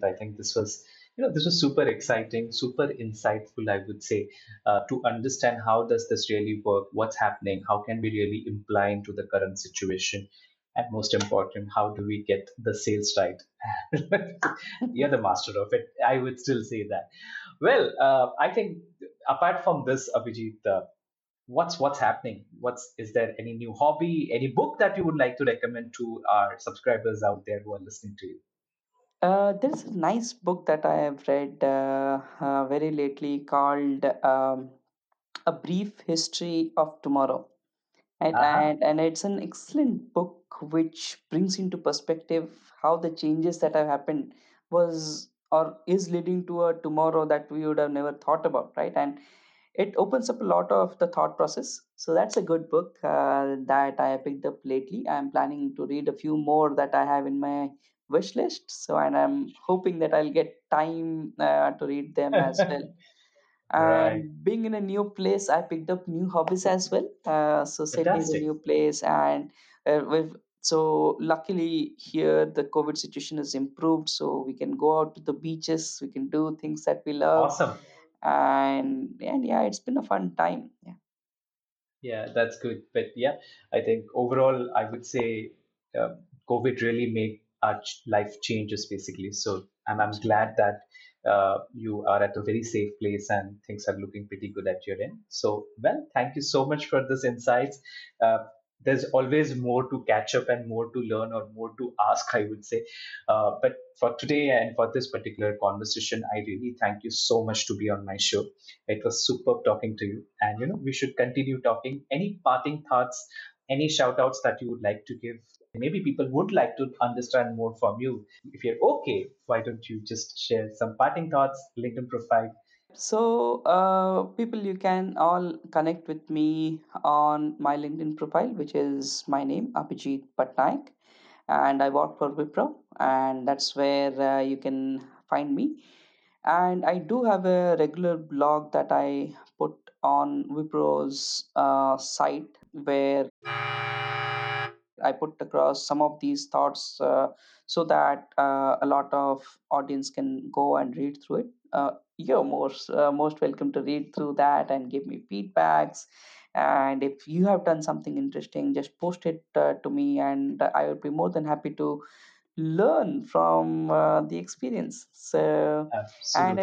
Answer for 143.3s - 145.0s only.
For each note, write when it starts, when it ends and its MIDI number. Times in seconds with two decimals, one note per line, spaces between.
143.45 144.65 46
143.45 144.65 49
143.45 144.65 68
143.45 144.65 79
143.45 144.65 92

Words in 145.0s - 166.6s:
I put across some of these thoughts uh, so that uh, a lot of audience can go and read through it. Uh, you're most uh, most welcome to read through that and give me feedbacks. And if you have done something interesting, just post it uh, to me, and I would be more than happy to learn from the experience. So, Absolutely.